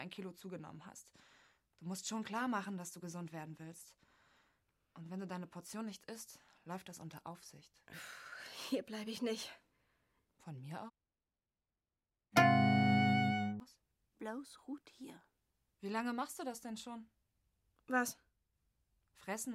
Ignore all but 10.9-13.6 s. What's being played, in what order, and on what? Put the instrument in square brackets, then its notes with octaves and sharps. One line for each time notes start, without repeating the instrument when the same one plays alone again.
[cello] G#2 [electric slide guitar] C3 [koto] F4 [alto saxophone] F#5